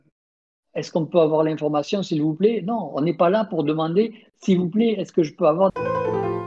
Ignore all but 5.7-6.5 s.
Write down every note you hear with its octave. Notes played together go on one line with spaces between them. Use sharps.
A2 E3 B4
C5
B4
A2 F3 A4
G4
F4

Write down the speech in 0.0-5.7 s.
est-ce qu'on peut avoir l'information, s'il vous plaît? Non, on n'est pas là pour demander, s'il vous plaît, est-ce que je peux avoir